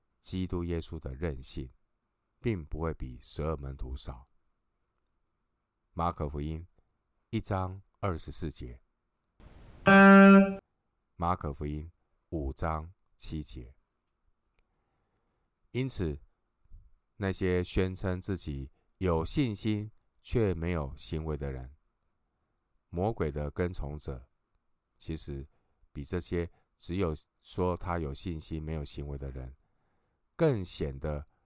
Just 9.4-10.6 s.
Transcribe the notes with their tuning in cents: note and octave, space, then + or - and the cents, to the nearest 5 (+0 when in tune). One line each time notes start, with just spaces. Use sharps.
G3 +0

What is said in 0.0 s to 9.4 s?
基督耶稣的任性，并不会比十二门徒少。马可福音一章二十四节，